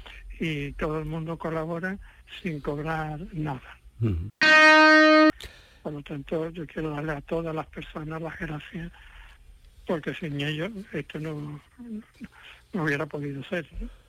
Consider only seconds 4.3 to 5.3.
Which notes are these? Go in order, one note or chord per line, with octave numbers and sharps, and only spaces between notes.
D#4